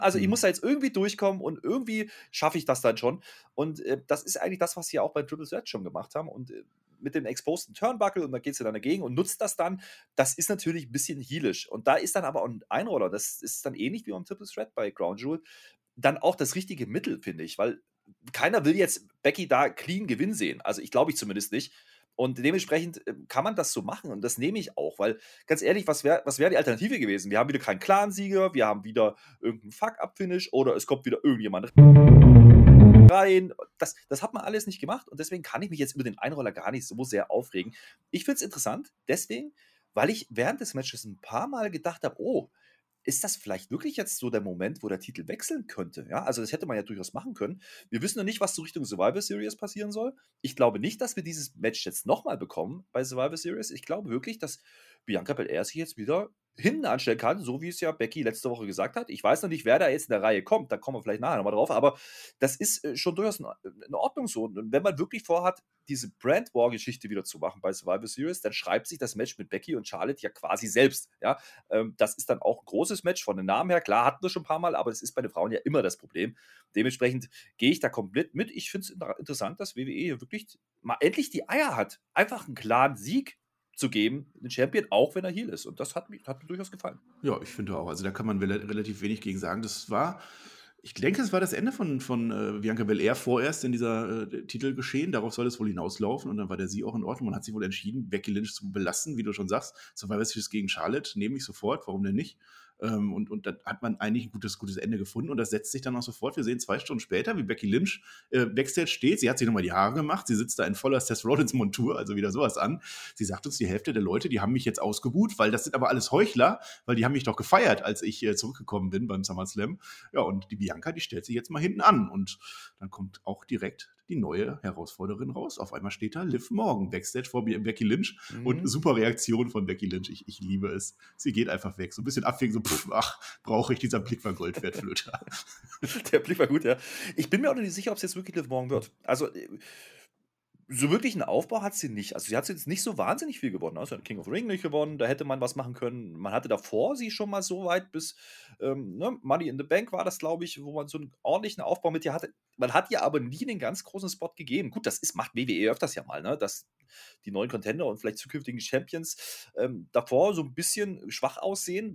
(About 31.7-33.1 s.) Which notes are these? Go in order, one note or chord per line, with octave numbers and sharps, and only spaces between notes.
D3
D3
A#1
B1
A#2
D1
C2
G#2
A2